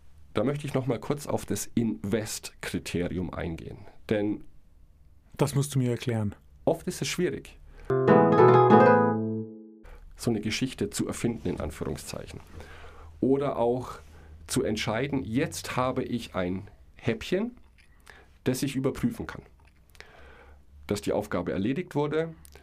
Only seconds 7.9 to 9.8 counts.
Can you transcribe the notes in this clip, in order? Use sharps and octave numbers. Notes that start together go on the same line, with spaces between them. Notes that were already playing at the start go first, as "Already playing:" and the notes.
Already playing: C3 F4
A2 E3 G#3 B3
G#4
B2 B3 A4
F4
G#4
A2 E3 B3 G#4
C5
B4